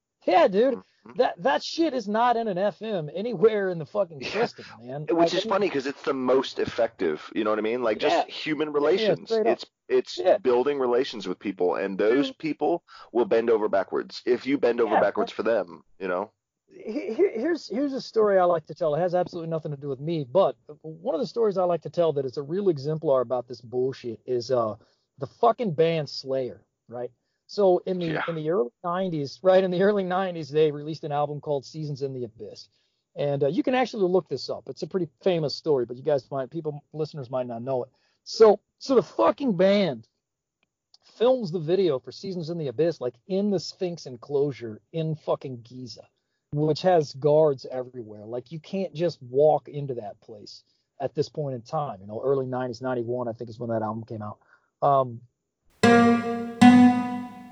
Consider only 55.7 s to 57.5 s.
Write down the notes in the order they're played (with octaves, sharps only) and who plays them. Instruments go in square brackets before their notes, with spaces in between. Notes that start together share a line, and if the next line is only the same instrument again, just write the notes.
[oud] A#3
B3